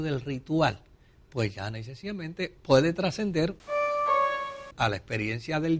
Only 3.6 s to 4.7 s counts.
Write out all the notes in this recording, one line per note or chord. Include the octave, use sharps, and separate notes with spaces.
D5
C#5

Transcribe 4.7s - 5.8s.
a la experiencia del